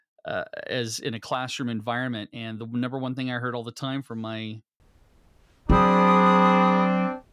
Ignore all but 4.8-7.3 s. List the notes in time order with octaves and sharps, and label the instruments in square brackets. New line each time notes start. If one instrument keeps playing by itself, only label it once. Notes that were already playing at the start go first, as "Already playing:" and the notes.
[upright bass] F#3 [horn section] C4 D4 [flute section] G#4 B5 D#6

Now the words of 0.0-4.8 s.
uh, as in a classroom environment. And the number one thing I heard all the time from my